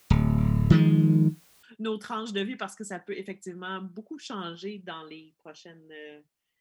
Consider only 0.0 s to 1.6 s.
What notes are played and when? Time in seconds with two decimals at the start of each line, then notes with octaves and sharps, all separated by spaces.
0.10 D1
0.70 D#3 F3 G#3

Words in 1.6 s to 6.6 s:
nos tranches de vie parce que ça peut effectivement beaucoup changer dans les prochaines, euh,